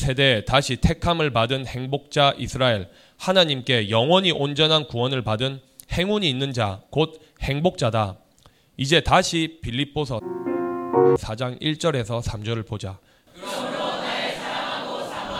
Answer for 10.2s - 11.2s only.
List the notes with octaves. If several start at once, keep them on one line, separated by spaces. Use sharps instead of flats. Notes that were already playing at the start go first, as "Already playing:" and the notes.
Already playing: F#3 C4 F4
C4 F4
C#3 F#4 A#4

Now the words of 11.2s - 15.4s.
4장 1절에서 3절을 보자.